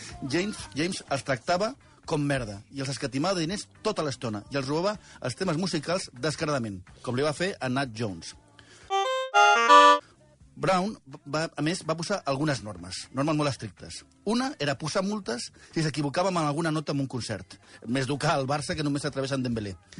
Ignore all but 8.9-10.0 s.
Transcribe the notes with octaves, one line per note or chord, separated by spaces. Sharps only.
G4
C5
G#4 D#5 F5
A#3
D4 B4 D5